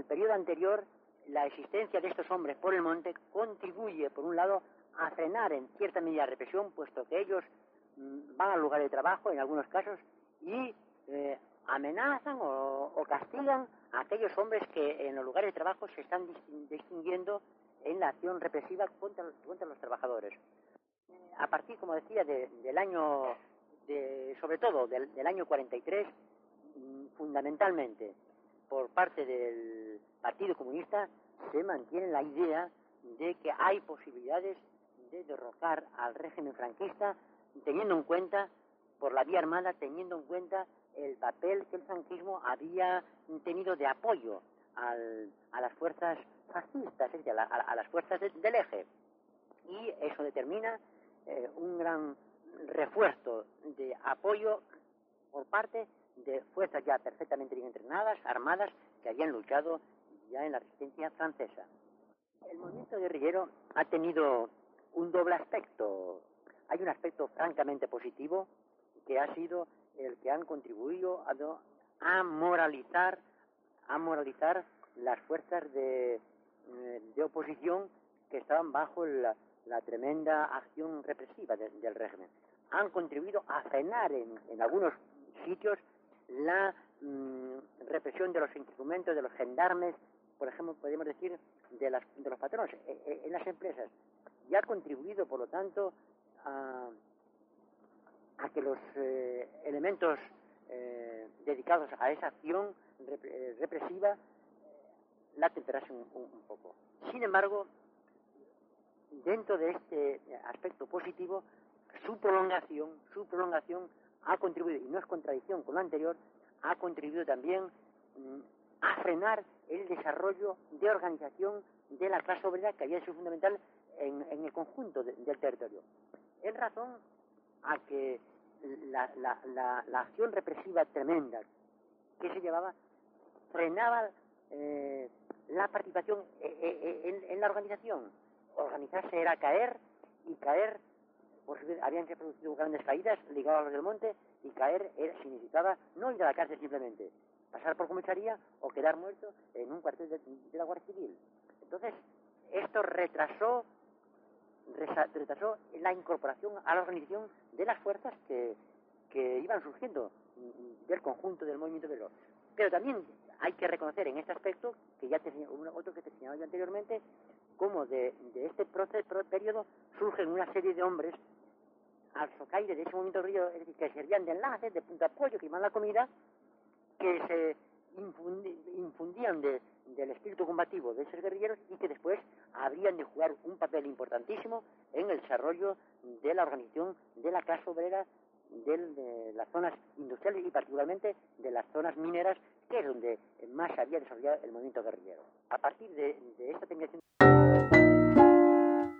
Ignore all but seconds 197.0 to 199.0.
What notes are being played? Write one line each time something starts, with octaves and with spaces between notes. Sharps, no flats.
F1 D4 G4 F#5 E6 A#6
A#1 D#4 B6
D4 F4 G#5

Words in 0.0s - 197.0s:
periodo anterior la existencia de estos hombres por el monte contribuye, por un lado, a frenar en cierta medida la represión, puesto que ellos mm, van al lugar de trabajo, en algunos casos, y eh, amenazan o, o castigan a aquellos hombres que en los lugares de trabajo se están distin- distinguiendo en la acción represiva contra, contra los trabajadores. A partir, como decía, de- del año, de, sobre todo del, del año 43, mm, fundamentalmente por parte del Partido Comunista, se mantiene la idea de que hay posibilidades de derrocar al régimen franquista, teniendo en cuenta, por la vía armada, teniendo en cuenta el papel que el franquismo había tenido de apoyo al- a las fuerzas fascistas, es decir, a, la- a las fuerzas de- del eje. Y eso determina eh, un gran refuerzo de apoyo por parte de fuerzas ya perfectamente bien entrenadas, armadas, que habían luchado ya en la resistencia francesa. El movimiento guerrillero ha tenido un doble aspecto. Hay un aspecto francamente positivo, que ha sido el que han contribuido a, moralizar, a moralizar las fuerzas de, eh, de oposición que estaban bajo la, la tremenda acción represiva de- del régimen. Han contribuido a frenar en, algunos sitios la mm, represión de los instrumentos, de los gendarmes, por ejemplo, podemos decir, de, las, de los patronos eh, eh, en las empresas. Y ha contribuido, por lo tanto, a, que los eh, elementos eh, dedicados a esa acción eh, represiva la temperasen un- un poco. Sin embargo, dentro de este aspecto positivo, su prolongación, su prolongación ha contribuido, y no es contradicción con lo anterior, ha contribuido también mm, a frenar el desarrollo de organización de la clase obrera que había sido fundamental en, el conjunto de- del territorio. En razón a que la, la- la- la acción represiva tremenda que se llevaba frenaba eh, la participación eh, eh, en la organización. Organizarse era caer y caer, pues habían que producido grandes caídas ligadas a los del monte y caer era- significaba no ir a la cárcel simplemente, pasar por comisaría o quedar muerto en un cuartel de, de la Guardia Civil. Entonces, esto retrasó retrasó la incorporación a la organización de las fuerzas que, que iban surgiendo del conjunto del movimiento obrero. Pero también hay que reconocer en este aspecto, que ya te, otro que te señalaba yo anteriormente, como de, de este proceso, periodo surgen una serie de hombres al socaire de ese movimiento obrero, es decir, que servían de enlace, de punto de apoyo, que iban la comida, que se infundían de- del espíritu combativo de esos guerrilleros y que después habrían de jugar un papel importantísimo en el desarrollo de la organización de la clase obrera del- de las zonas industriales y particularmente de las zonas mineras, que es donde más había desarrollado el movimiento guerrillero. A partir de, esta terminación